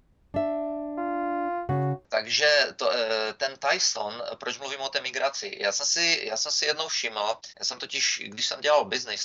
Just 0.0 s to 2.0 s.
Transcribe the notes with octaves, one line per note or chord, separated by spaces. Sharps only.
D4 E5
F4
C#3 F#4